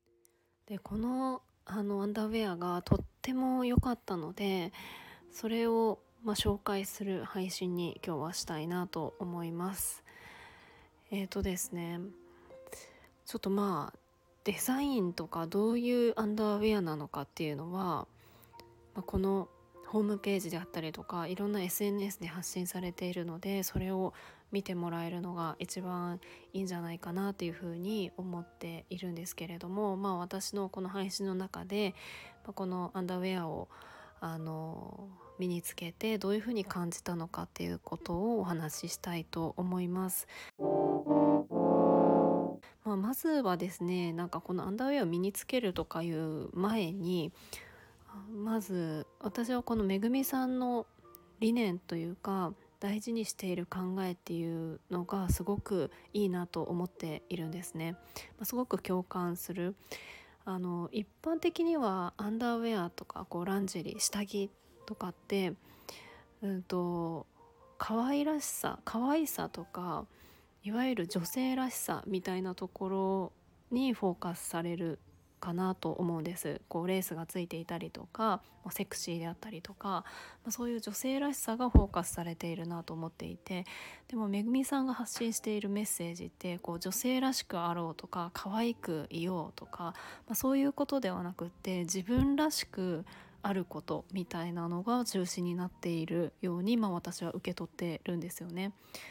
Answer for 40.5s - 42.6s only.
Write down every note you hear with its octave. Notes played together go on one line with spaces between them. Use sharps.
F2 D3 D#3 F3 D4 G4
G2 D#3 B3 D4
G#2 F3 F#3 A3 C#4